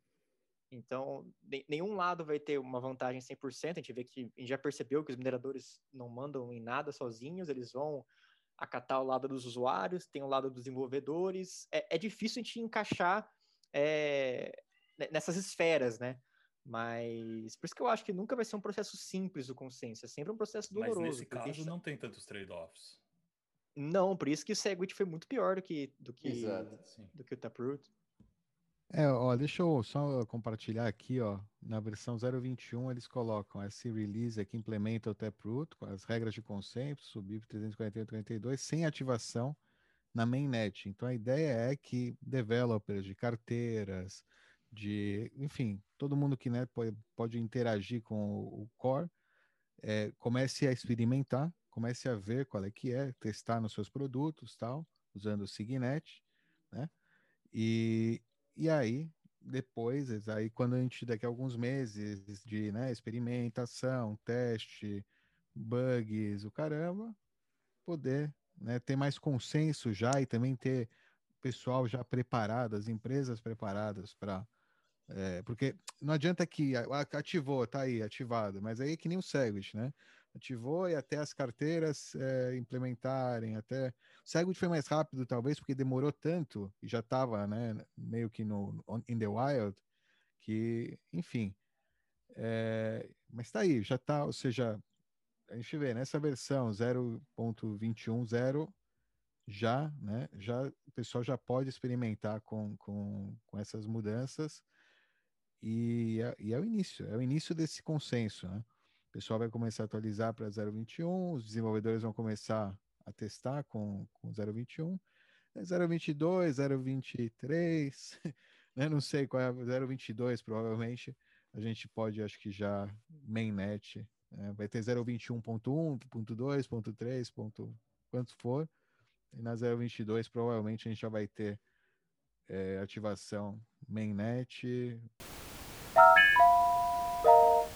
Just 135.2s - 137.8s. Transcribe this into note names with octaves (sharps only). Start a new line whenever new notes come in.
E5 F#5 A#5 E6 F6
G#6 A6 C#7 D#7 F#7
F5 B5
A#4 D#5 F5 A#5